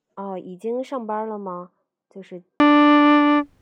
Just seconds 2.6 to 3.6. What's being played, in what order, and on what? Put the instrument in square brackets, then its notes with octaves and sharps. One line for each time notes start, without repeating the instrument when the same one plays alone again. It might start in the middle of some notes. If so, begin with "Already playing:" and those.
Already playing: [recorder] D4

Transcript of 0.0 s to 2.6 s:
哦，已经上班了吗？就是